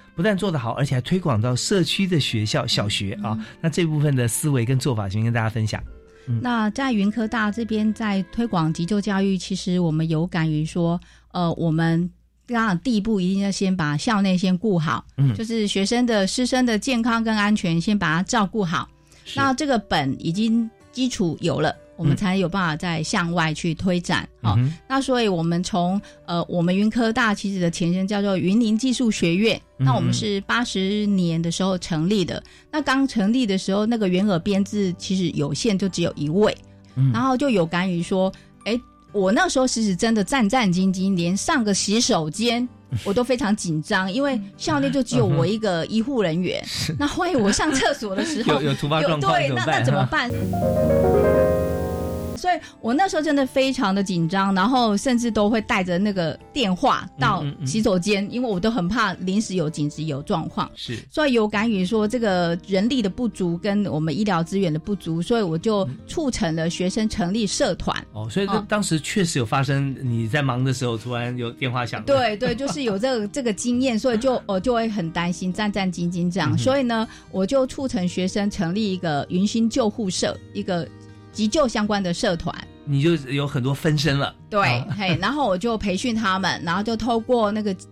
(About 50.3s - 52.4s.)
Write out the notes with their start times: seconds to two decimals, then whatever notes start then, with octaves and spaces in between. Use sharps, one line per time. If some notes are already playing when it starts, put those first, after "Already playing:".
Already playing: G#1 D#2 A#4 C#5
50.42 F#3
50.53 F5
50.62 D#2 C5 D#5
50.76 C5 D#5
50.83 D#2
50.90 A#4 C#5
51.03 F1 F#4 A#4
51.13 G#4 C5
51.24 F3 C5 D#5
51.34 C5 D#5